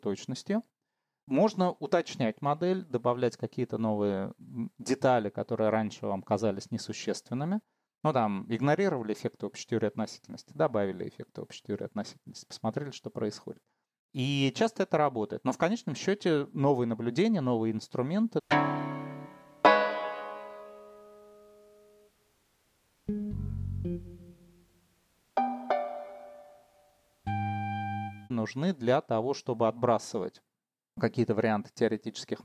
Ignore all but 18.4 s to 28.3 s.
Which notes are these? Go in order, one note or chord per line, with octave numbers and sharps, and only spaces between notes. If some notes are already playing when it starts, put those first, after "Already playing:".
D3 F#3 C4 E4 C#5
G#3 B4 C#5
G#3
F#1
F3
B3 G5
D5 F5 F#5
G#2 G5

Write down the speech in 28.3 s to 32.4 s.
нужны для того, чтобы отбрасывать какие-то варианты теоретических